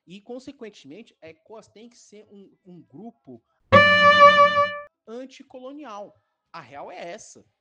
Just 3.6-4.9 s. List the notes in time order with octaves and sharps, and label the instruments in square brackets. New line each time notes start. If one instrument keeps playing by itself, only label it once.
[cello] D5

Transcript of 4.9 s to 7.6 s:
anticolonial. A real é essa.